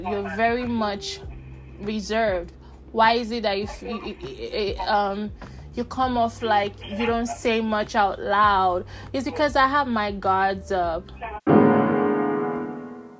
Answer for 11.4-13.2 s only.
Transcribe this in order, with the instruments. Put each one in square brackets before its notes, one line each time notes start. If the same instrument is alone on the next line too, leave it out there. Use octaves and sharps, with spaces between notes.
[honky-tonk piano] A2 D3 E3 G#3 A#3 B3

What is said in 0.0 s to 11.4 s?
you're very much reserved? Why is it that you, you um you come off like you don't say much out loud. It's because i have my guards up.